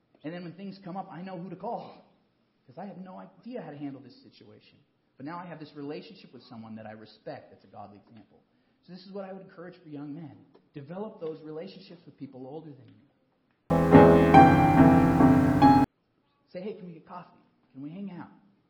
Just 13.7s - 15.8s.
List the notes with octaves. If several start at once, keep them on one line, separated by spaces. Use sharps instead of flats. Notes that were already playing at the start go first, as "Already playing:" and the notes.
Already playing: E2 E3 G#3 C4
E2 E3 G#3 C4
G1 F2 C3 E3 G5
G1 F2 C3 E3
G1 F2 C3
C3 G#5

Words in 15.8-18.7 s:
Say, hey, can we get coffee? Can we hang out?